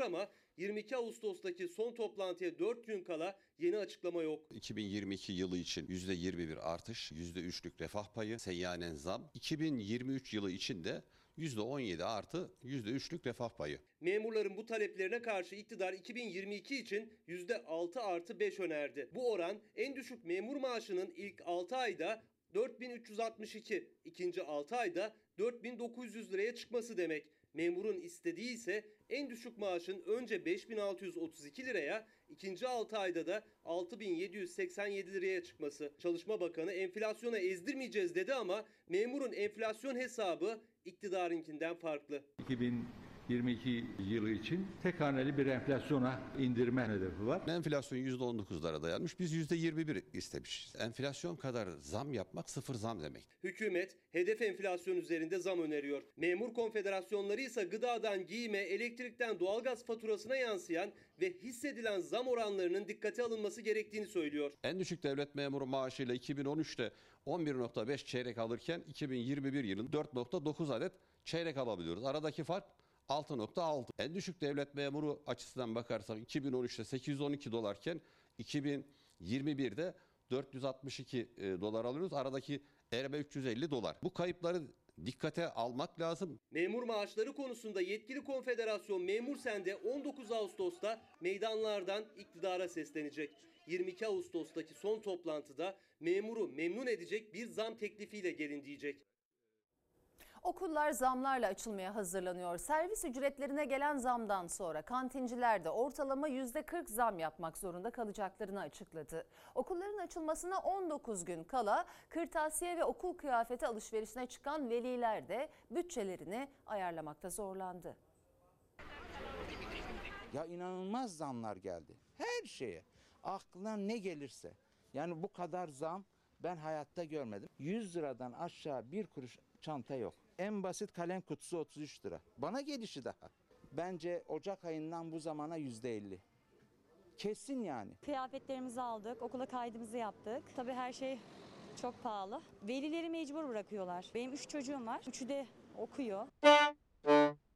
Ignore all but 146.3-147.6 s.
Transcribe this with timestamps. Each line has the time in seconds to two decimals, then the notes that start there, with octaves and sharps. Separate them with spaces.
146.44 D4
147.06 D3